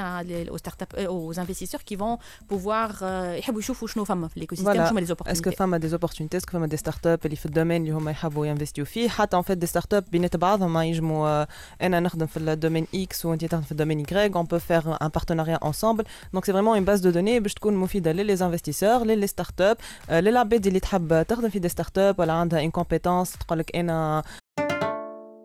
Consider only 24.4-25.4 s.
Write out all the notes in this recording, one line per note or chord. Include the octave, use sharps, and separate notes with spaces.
D4
F4
A3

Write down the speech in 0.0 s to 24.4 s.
à- les- aux startups, euh, aux investisseurs qui vont pouvoir euh, يحبوا يشوفوا شنو فما في l'écosystème Voilà. شنو هما les اسكو opportunités. فما دي opportunités اسكو فما دي ستارت اب اللي في الدومين اللي هما يحبوا ينفستيو فيه حتى ان فيت دي ستارت اب بينات بعضهم ما ينجموا آه، انا نخدم في الدومين اكس وانت تخدم في الدومين Y on peut faire un partenariat ensemble donc c'est vraiment une base de données باش تكون مفيده للي انفستيسور للي ستارت اب للعباد اللي تحب تخدم في دي ستارت اب ولا عندها une compétence تقول لك انا